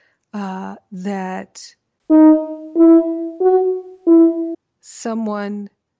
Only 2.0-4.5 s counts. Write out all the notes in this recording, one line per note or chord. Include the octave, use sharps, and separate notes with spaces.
D#4
E4
F#4
E4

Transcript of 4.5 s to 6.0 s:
someone